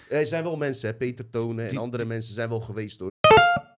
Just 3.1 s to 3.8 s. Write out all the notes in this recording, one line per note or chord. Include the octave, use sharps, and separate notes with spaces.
D#5
A4
F5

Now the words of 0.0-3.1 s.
Er zijn wel mensen, hè, Peter Tonen en Die- andere mensen zijn wel geweest hoor.